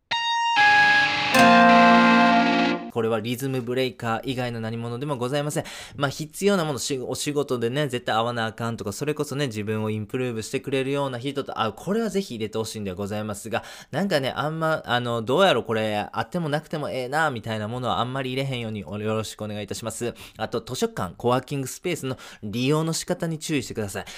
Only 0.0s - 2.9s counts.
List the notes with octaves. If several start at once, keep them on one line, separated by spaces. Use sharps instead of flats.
A#5
D3 G#4 G#5
F3 A#3 C4 C5 G#5 A5
C#4 D4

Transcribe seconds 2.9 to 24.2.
これはリズムブレイカー以外の何者でもございません。まあ、必要なもの、お仕事でね、絶対会わなあかんとか、それこそね、自分をインプルーブしてくれるような人と会う。これはぜひ入れてほしいんではございますが、なんかね、あんま、あの、どうやろこれ、あってもなくてもええな、みたいなものはあんまり入れへんようによろしくお願いいたします。あと、図書館、コワーキングスペースの利用の仕方に注意してください。